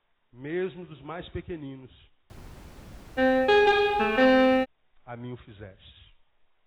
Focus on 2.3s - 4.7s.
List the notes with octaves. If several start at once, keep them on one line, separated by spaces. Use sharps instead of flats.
C4
G#4
G#4
A3
C4